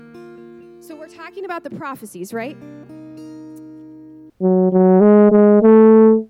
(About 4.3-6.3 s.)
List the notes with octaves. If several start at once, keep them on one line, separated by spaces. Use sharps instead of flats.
F#3
F#3
G#3
G#3
A3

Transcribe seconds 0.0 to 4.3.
So, we're talking about the prophecies, right? And